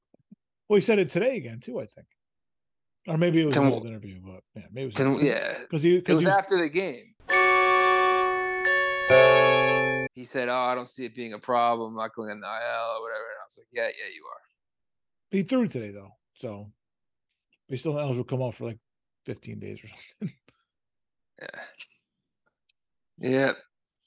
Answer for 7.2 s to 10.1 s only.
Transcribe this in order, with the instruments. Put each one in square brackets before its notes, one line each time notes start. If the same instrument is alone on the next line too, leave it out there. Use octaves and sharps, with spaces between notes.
[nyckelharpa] F#4 [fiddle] C#5 D6 [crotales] A6 C#7
[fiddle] C#5 [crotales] A6
[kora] C3 [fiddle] A4 C#5 [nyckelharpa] G#5 [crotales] D7